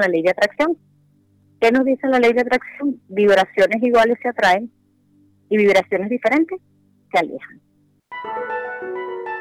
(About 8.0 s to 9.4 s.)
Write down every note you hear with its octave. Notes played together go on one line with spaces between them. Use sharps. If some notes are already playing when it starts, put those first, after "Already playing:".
B5
A4
B4
A5
F#5
F#4
B5
A#4
A5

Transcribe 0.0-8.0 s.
la ley de atracción. ¿Qué nos dice la ley de atracción? Vibraciones iguales se atraen y vibraciones diferentes se alejan.